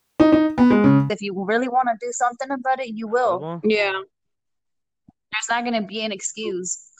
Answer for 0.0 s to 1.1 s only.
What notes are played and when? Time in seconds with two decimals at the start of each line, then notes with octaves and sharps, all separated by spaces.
0.20 D#4
0.32 D#4
0.58 B3
0.70 G#3
0.84 C#3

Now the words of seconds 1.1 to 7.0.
If you really want to do something about it, you will. Well, Yeah. There's not gonna be an excuse.